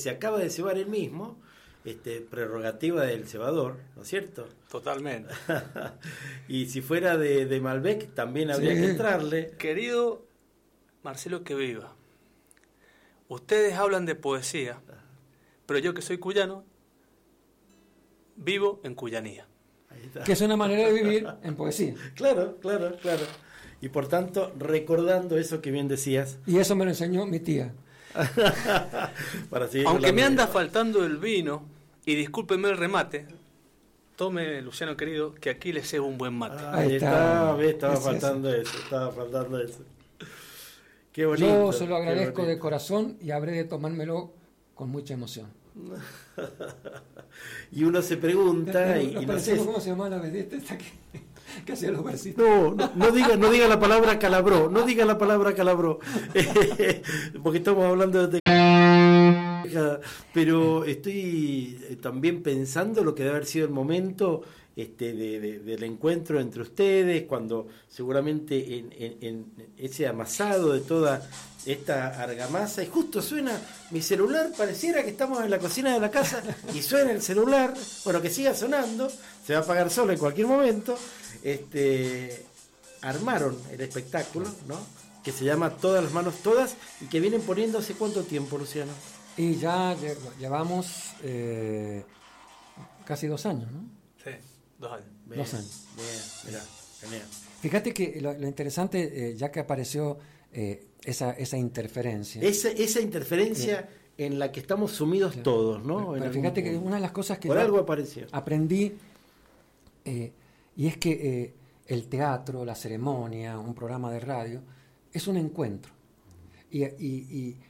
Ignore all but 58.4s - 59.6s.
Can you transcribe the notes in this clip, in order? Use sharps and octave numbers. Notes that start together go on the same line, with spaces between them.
F3 F4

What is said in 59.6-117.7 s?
Tejada, pero estoy eh, también pensando lo que debe haber sido el momento este, de, del encuentro entre ustedes, cuando seguramente en, en ese amasado de toda esta argamasa y justo suena mi celular, pareciera que estamos en la cocina de la casa y suena el celular, bueno, que siga sonando, se va a apagar solo en cualquier momento, este, armaron el espectáculo, ¿no? Que se llama Todas las manos todas y que vienen poniendo hace cuánto tiempo, Luciano. Y ya llevamos eh, casi dos años, ¿no? Sí, dos años. dos años. Bien, mira, genial. Fíjate que lo, interesante, eh, ya que apareció eh, esa, esa interferencia. Esa, esa interferencia eh, en la que estamos sumidos todos, ¿no? Pero, fíjate que una de las cosas que Por algo apareció. aprendí, y es que el teatro, la ceremonia, un programa de radio, es un encuentro. Y, y,